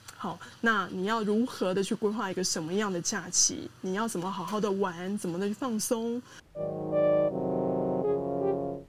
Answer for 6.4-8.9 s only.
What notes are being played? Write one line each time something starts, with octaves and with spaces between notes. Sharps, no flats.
G#2 D#3 F#3 D5
D5
F2 C3 D#3 F#3
F#2 C#3 F3 G#4
G4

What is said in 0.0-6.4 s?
好，那你要如何的去规划一个什么样的假期？你要怎么好好的玩？怎么的去放松？